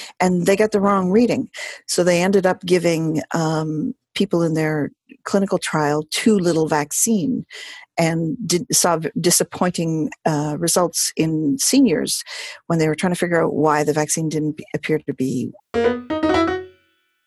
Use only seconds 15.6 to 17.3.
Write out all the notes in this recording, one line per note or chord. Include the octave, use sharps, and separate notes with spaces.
A#3
B3
D#4
D#4
F#4
E4
F#4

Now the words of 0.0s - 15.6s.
and they got the wrong reading. So they ended up giving um, people in their clinical trial too little vaccine and did, saw disappointing uh, results in seniors when they were trying to figure out why the vaccine didn't be, appear to be